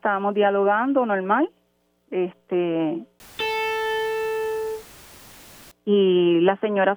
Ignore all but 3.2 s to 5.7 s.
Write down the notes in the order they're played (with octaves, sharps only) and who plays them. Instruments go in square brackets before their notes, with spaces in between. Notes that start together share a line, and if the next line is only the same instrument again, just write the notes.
[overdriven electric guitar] A4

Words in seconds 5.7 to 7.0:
y la señora